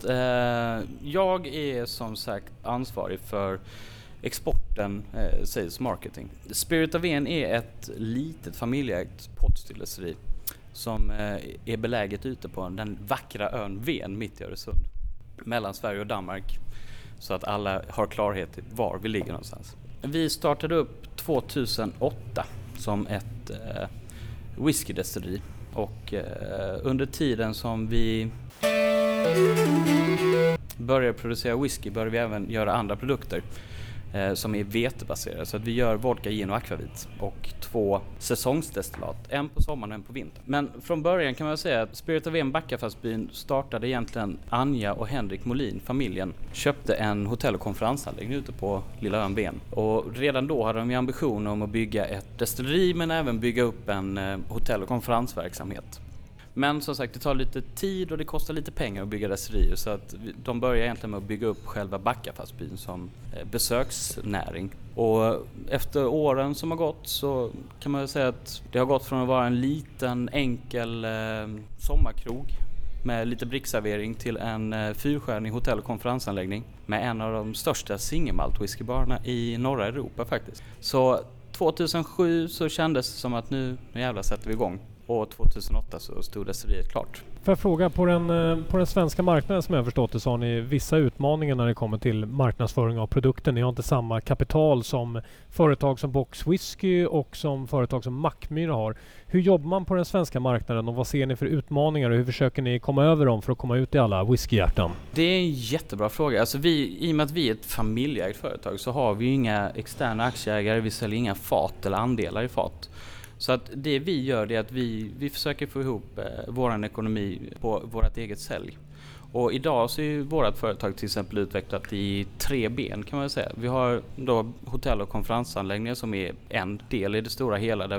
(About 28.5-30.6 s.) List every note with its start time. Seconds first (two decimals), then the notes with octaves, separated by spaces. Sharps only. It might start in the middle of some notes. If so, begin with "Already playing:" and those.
28.63 A3 D5
29.24 E3 B4
29.34 F#4
29.45 A4
29.56 A4
29.66 D4
29.76 E4
29.86 E3 D4
29.97 E4
30.07 F#4
30.17 E3 F#4
30.33 B4